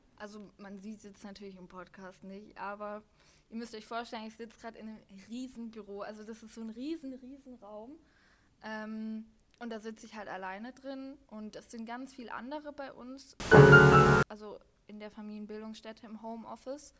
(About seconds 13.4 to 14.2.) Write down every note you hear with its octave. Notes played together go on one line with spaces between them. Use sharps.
D2 C#3 F#3 A3 F#6
F6
E6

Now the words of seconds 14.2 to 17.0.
also in der Familienbildungsstätte im Homeoffice.